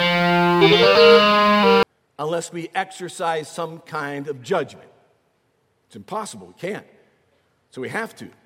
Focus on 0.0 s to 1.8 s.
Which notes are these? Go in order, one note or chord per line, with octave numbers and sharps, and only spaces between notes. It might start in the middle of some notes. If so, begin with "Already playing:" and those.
Already playing: F3
E3 G4
G#4
F3
A#4
G3 B4
G#3 A#4
G3 A#4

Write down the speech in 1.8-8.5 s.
unless we exercise some kind of judgment? It's impossible. We can't. So we have to.